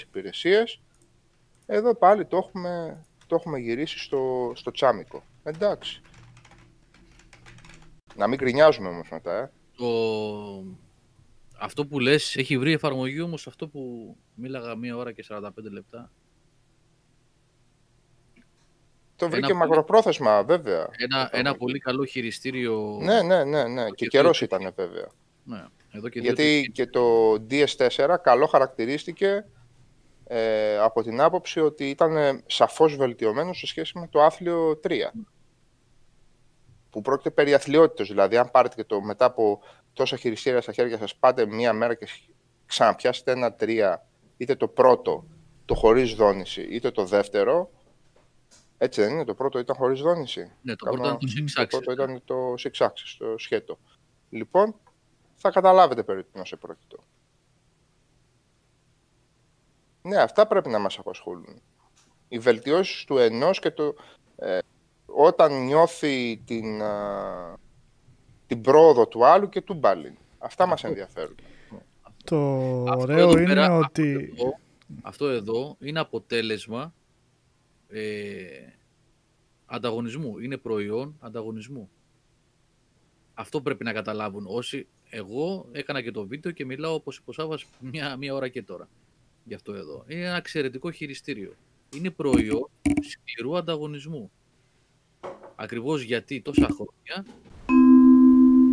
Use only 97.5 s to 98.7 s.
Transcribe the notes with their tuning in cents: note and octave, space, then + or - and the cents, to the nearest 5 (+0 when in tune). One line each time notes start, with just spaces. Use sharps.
C4 -30 E4 -15